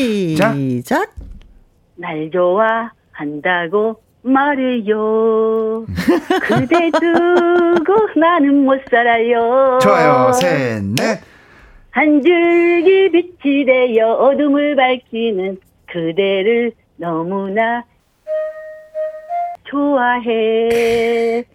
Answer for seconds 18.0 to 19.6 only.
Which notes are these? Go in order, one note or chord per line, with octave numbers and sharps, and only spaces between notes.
D#5
D#5
F5